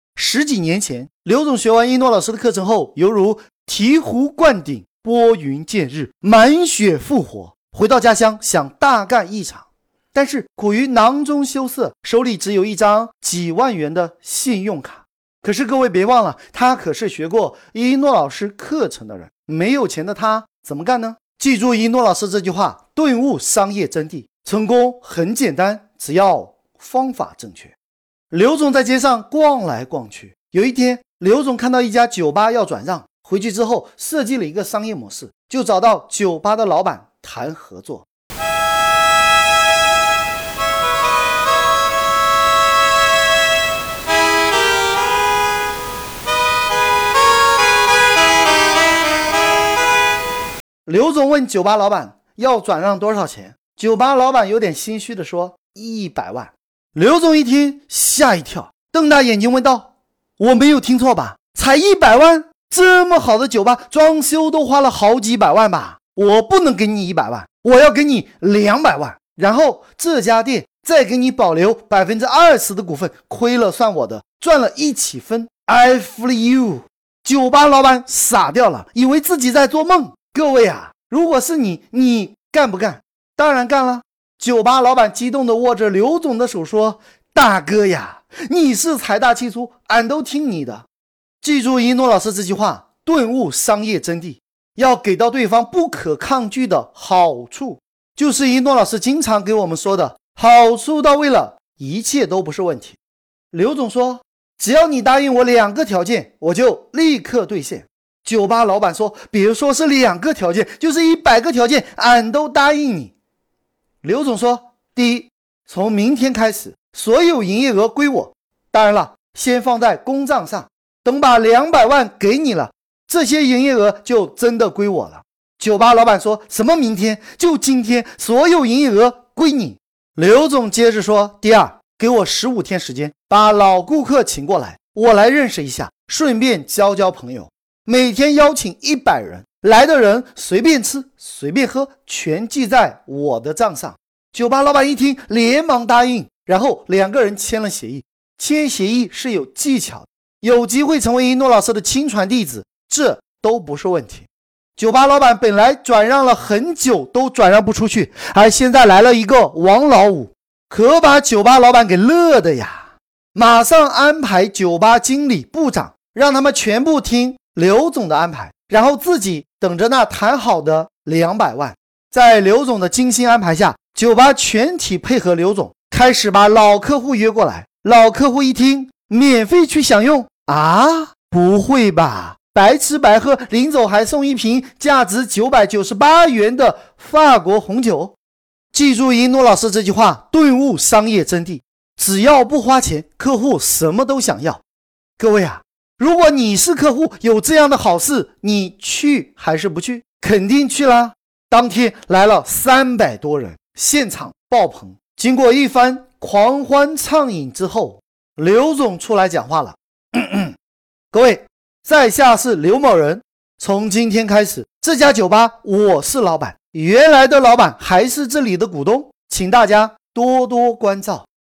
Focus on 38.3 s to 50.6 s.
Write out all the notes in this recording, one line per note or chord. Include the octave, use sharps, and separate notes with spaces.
E5 G#5
C#5 E5
B4
C#5
B4 D#5
C#5 E5
C#5 E5
E4 G#4
G4 A#4
G#4 B4
B4 D#5
G#4 B4
A#4 C#5
G#4 B4
G#4 B4
E4 G#4
D#4 G4
E4
D#4
E4 G#4
G#4 B4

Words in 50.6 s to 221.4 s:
刘总问酒吧老板要转让多少钱，酒吧老板有点心虚的说一百万。刘总一听吓一跳，瞪大眼睛问道：“我没有听错吧？才一百万？”这么好的酒吧，装修都花了好几百万吧？我不能给你一百万，我要给你两百万，然后这家店再给你保留百分之二十的股份，亏了算我的，赚了一起分。I f l you！酒吧老板傻掉了，以为自己在做梦。各位啊，如果是你，你干不干？当然干了。酒吧老板激动地握着刘总的手说：“大哥呀，你是财大气粗，俺都听你的。”记住一诺老师这句话，顿悟商业真谛，要给到对方不可抗拒的好处，就是一诺老师经常给我们说的，好处到位了，一切都不是问题。刘总说，只要你答应我两个条件，我就立刻兑现。酒吧老板说，别说是两个条件，就是一百个条件，俺都答应你。刘总说，第一，从明天开始，所有营业额归我，当然了，先放在公账上。等把两百万给你了，这些营业额就真的归我了。酒吧老板说什么？明天就今天，所有营业额归你。刘总接着说：“第二，给我十五天时间，把老顾客请过来，我来认识一下，顺便交交朋友。每天邀请一百人，来的人随便吃随便喝，全记在我的账上。”酒吧老板一听，连忙答应，然后两个人签了协议。签协议是有技巧的。有机会成为一诺老师的亲传弟子，这都不是问题。酒吧老板本来转让了很久都转让不出去，而现在来了一个王老五，可把酒吧老板给乐的呀！马上安排酒吧经理、部长，让他们全部听刘总的安排，然后自己等着那谈好的两百万。在刘总的精心安排下，酒吧全体配合刘总，开始把老客户约过来。老客户一听。免费去享用啊？不会吧！白吃白喝，临走还送一瓶价值九百九十八元的法国红酒。记住一诺老师这句话，顿悟商业真谛。只要不花钱，客户什么都想要。各位啊，如果你是客户，有这样的好事，你去还是不去？肯定去啦！当天来了三百多人，现场爆棚。经过一番狂欢畅饮之后。刘总出来讲话了，各位，在下是刘某人。从今天开始，这家酒吧我是老板，原来的老板还是这里的股东，请大家多多关照。